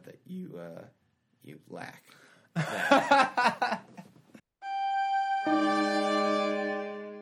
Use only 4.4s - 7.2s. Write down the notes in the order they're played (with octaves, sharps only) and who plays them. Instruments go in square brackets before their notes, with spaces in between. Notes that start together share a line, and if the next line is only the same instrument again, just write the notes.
[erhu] G5
[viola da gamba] G#3 [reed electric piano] D#4 [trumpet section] D5